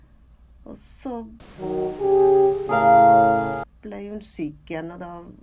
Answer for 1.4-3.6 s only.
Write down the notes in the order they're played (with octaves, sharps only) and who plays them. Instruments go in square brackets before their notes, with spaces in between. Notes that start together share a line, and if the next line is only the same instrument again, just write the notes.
[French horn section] D#3 F#3
C#3 G4 G#4
[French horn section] A2 C#3 [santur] G#4 A#4 F5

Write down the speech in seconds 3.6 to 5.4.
ble hun syk igjen, og da